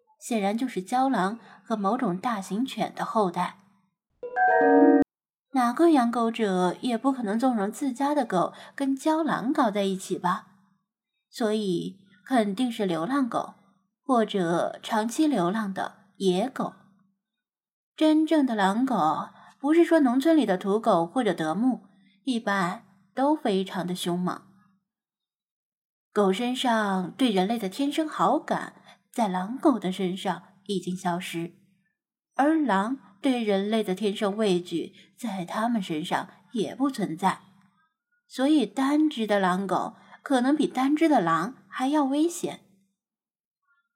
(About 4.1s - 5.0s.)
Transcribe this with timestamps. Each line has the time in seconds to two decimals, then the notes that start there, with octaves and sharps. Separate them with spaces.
4.23 B4
4.36 F#5 G6 G#6
4.48 A#4 E5 A#5 A#6
4.61 C#4 D5
4.77 D4 E4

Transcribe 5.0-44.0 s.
哪个养狗者也不可能纵容自家的狗跟郊狼搞在一起吧？所以肯定是流浪狗，或者长期流浪的野狗。真正的狼狗，不是说农村里的土狗或者德牧，一般都非常的凶猛。狗身上对人类的天生好感，在狼狗的身上已经消失，而狼对人类的天生畏惧，在它们身上也不存在。所以，单只的狼狗可能比单只的狼还要危险。